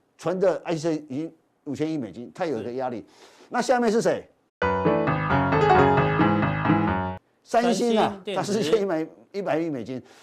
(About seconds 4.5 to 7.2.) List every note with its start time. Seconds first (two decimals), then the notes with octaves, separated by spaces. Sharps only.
4.62 F#2 B4
4.85 E3 A3 D4
5.07 G#1
5.30 F#2 C#3
5.52 G#1 A4
5.61 G#4
5.70 F#4
5.75 F#2 C#3 G#4
5.97 G#1
6.19 G#2 E3
6.42 G#1
6.65 G#2 E3
6.87 F#2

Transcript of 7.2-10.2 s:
三星啊，它四千一百一百亿美金。